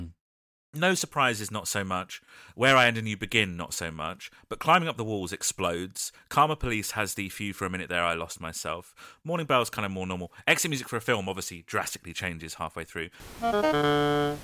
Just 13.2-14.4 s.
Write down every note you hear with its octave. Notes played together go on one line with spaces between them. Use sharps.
A#3
G#3
D#4
D3
D3